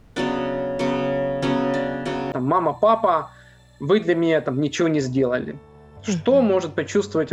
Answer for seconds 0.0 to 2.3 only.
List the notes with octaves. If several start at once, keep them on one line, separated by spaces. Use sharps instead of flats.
C#3 F#3 B3 D4
C#3 F#3 B3
C#3 F#3 B3 C#4
D4
C#3 F#3 B3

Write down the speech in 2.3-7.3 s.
там, мама, папа, вы для меня там ничего не сделали. Что может почувствовать